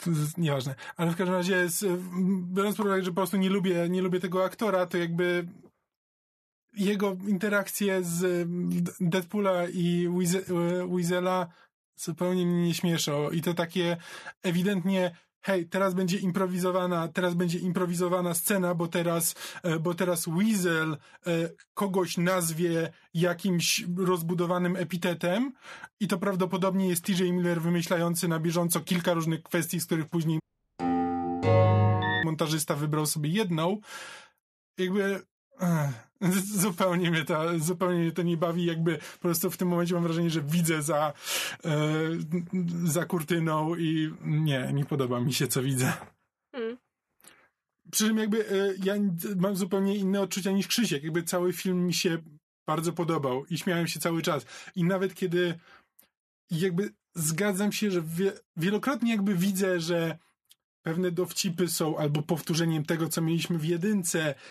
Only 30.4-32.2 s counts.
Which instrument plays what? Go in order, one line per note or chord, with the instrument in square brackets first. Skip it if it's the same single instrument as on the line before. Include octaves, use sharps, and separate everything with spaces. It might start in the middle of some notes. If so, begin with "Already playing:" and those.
[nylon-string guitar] F2
[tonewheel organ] G#2 [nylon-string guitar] D#3 F#3
[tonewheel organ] A#5 A6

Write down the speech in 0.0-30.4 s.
nieważne. Ale w każdym razie, biorąc pod uwagę, że po prostu nie lubię, nie lubię tego aktora, to jakby jego interakcje z mm, Deadpoola i Weasela zupełnie mnie nie śmieszą. I to takie ewidentnie hej, teraz będzie improwizowana, teraz będzie improwizowana scena, bo teraz, e, bo teraz Weasel e, kogoś nazwie jakimś rozbudowanym epitetem i to prawdopodobnie jest TJ Miller wymyślający na bieżąco kilka różnych kwestii, z których później